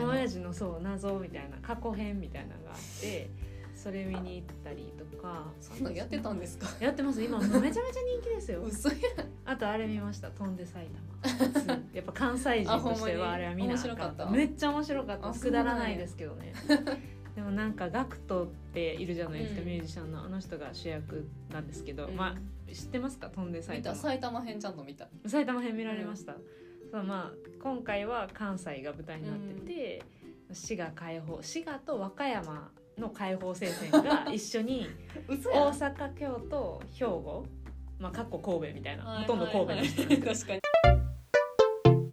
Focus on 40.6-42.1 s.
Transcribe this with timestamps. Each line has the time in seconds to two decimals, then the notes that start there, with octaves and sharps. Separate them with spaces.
40.64 D5
40.74 E5
40.84 C2 B2 D5 F5
41.34 B4 D5
41.59 A4 C5
41.85 C3 E3 F4 A4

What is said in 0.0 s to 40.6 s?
目玉親父のそう謎みたいな過去編みたいなのがあってそれ見に行ったりとか。そんなんやってたんですか？やってます。今めちゃめちゃ人気ですよ。嘘やあとあれ見ました「飛んで埼玉」 やっぱ関西人としてはあれは見なあかっためっちゃ面白かった。あくだらないですけどねでもなんかガクトっているじゃないですか、うん。ミュージシャンのあの人が主役なんですけど、うん。まあ知ってますか？飛んで埼玉。埼玉編ちゃんと見た。埼玉編見られました、そうまあ今回は関西が舞台になってて、滋賀解放滋賀と和歌山の解放戦線が一緒に嘘大阪京都兵庫まあかっこ神戸みたいな、ほとんど神戸の人、はいはいはい確かに。